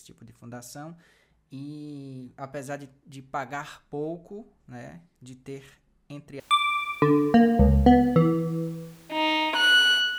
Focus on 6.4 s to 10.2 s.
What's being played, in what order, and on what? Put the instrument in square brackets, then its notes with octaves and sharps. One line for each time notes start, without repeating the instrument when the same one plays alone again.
[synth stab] D6
D3
A#3
C#2
B3
E3
[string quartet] D#4
F#6